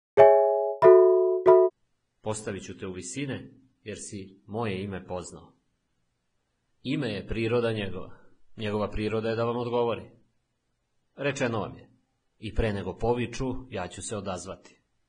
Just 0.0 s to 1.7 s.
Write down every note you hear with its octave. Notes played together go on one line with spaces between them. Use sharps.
G#4 C#5 E5 G#5
F#4 A4 E5 B5
F#4 A4 E5 B5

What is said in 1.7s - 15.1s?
Postavit ću te u visine, jer si moje ime poznao. Ime je priroda njegova. Njegova priroda je da vam odgovori. Rečeno vam je. I pre nego poviču, ja ću se odazvati.